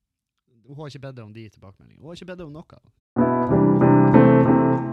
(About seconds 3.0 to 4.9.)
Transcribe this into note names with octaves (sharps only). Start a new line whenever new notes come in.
B2 B3 E4
C3 E3 G3 D4
C3 E3 G3 D4
C3 E3 A3 C4
C3 E3 A3 C4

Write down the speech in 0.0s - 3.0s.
Hun har ikke bedt deg om de tilbakemeldingene. Hun har ikke bedt deg om noe.